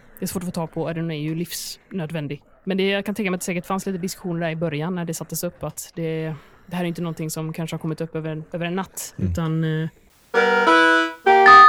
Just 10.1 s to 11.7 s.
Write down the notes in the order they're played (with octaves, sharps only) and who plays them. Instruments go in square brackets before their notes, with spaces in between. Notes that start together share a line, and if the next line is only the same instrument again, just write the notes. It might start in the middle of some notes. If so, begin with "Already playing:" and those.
[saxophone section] G3 B3 A#4
E4 B4
A#3 G4
[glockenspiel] D#6 A6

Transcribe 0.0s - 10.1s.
Det är svårt att få tag på den är ju livsnödvändig. Men det, jag kan tänka mig att det säkert fanns lite diskussioner där i början när det sattes upp att det, det här är inte någonting som kanske har kommit upp över, en- över en natt. Mm. Utan eh,